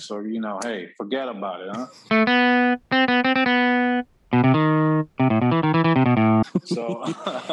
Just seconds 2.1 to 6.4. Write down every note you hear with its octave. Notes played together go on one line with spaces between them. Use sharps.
A3
B3
C4
B3
C4
C4
B3
B2
C3
D#3
C3
A2
B2
E3
D#3
E3
E3
C3
B2
A2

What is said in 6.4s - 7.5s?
so,